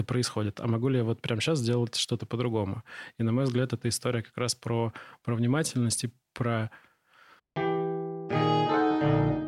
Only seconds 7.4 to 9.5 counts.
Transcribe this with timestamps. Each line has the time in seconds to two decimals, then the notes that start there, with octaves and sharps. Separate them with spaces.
7.56 E3 G4
8.30 A#2 D#3 G#4
8.69 D#4 A4 C5 F#5
9.01 A#1 A#2 D3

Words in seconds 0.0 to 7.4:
происходит, а могу ли я вот прямо сейчас сделать что-то по-другому? И, на мой взгляд, эта история как раз про, про внимательность и про